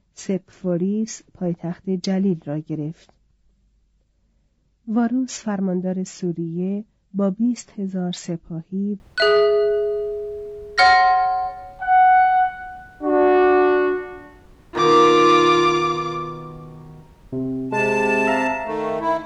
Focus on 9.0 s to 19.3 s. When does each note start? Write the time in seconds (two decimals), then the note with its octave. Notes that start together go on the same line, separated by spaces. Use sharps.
9.18 G#4 E5 F#6
10.78 C#5 F#5 C6 F6 A6 A#6
11.80 F#5
13.03 D4 F#4
14.75 B2 D#3 F4 D6
17.32 C3
17.72 C3 G#3 A5
18.27 E5 F5 A#5
18.66 D#3 A3
19.01 D#3 E4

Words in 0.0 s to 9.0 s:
سپفوریس پایتخت جلیل را گرفت. واروس فرماندار سوریه با بیست هزار سپاهی